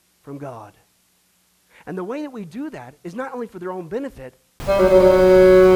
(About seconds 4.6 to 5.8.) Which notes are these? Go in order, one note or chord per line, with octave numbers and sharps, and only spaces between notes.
G3
F#3
F#3
F#3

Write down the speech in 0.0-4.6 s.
from God. And the way that we do that is not only for their own benefit